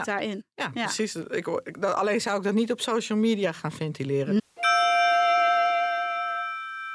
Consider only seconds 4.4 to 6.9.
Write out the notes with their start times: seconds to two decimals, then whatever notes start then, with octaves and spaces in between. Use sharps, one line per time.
4.63 F5 E6 G6 D7